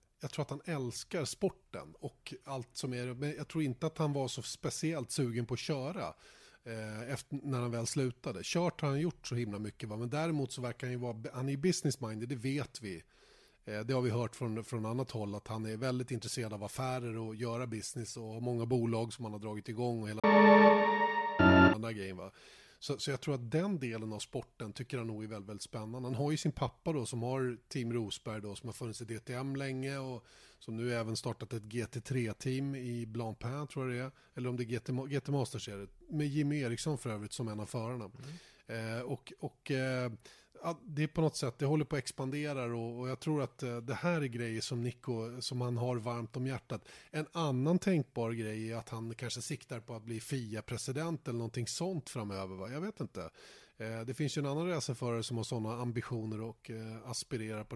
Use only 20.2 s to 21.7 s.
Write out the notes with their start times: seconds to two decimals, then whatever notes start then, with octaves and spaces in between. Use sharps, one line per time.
20.24 G#3 A4 D5 A5 A#5 C#6
20.78 A#5
21.39 F#2 C#4 D#4 E4 A5 F6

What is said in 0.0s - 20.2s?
jag tror att han älskar sporten och allt som är Men jag tror inte att han var så speciellt sugen på att köra eh, efter, när han väl slutade. Kört har han gjort så himla mycket, va? men däremot så verkar han ju vara, han är business-minded, det vet vi. Eh, det har vi hört från, från annat håll att han är väldigt intresserad av affärer och göra business och har många bolag som han har dragit igång och hela